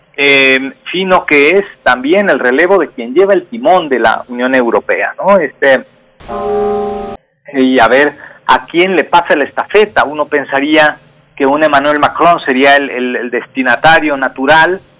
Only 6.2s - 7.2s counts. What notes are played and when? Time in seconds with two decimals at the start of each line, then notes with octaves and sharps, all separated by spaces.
6.28 A#2 G#3 G4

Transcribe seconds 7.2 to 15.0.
y a ver a quién le pasa la estafeta. Uno pensaría que un Emmanuel Macron sería el, destinatario natural,